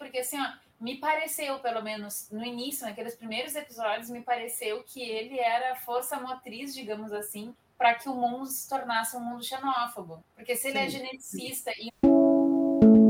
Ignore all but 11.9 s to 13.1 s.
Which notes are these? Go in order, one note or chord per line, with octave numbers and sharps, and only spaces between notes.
C#4 E4
A3
A3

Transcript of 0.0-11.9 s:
Porque assim, ó, me pareceu, pelo menos no início, naqueles primeiros episódios, me pareceu que ele era a força motriz, digamos assim, para que o mundo se tornasse um mundo xenófobo. Porque se ele é sim, é geneticista, sim.